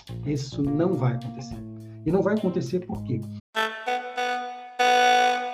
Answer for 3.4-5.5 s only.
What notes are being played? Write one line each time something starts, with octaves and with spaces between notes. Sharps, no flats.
A3
B3
B3
B3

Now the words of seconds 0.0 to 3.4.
isso não vai acontecer. E não vai acontecer por quê?